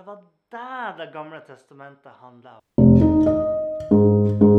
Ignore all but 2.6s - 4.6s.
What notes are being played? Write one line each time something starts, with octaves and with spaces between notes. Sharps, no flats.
F1
D#4
D#5
G#2
G#2